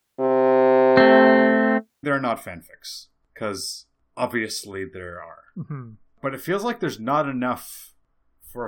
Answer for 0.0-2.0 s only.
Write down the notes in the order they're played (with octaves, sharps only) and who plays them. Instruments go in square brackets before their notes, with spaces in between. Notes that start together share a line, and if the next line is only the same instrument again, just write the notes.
[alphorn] C3
[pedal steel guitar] A3 C4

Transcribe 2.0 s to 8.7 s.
there are not fanfics, because obviously there are. hmm But it feels like there's not enough for